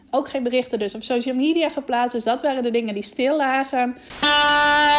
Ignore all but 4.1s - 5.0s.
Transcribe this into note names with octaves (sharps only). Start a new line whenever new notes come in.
D4